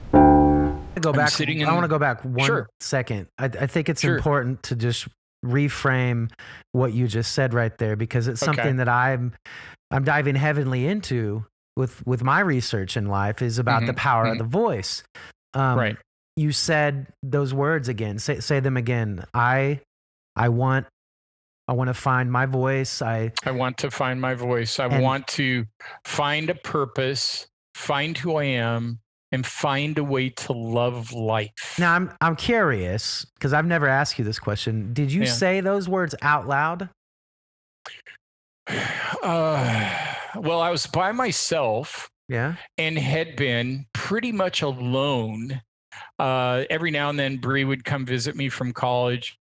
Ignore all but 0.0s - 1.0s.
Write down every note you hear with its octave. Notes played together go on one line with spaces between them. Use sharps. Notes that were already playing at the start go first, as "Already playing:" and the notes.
D2 G5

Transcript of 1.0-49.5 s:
to go I'm back. In, I want to go back one sure. second. I, I, think it's sure. important to just reframe what you just said right there because it's something okay. that I'm I'm diving heavily into with with my research in life is about mm-hmm. the power mm-hmm. of the voice. Um, right. You said those words again. Say say them again. I I want I want to find my voice. I I want to find my voice. I want to find a purpose, find who I am, and find a way to love life. Now I'm I'm curious because I've never asked you this question. Did you yeah. say those words out loud? Uh, well, I was by myself. Yeah. And had been pretty much alone. Uh, every now and then, Bree would come visit me from college